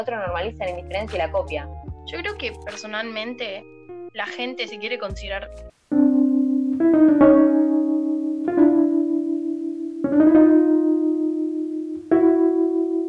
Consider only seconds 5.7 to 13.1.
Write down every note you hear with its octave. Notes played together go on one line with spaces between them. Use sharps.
C4 D4
E4
D#4
D4
C#4 D#4
F4
D4 E4
C#4
D4
D#4
E4
D#4 F4
E4 F#4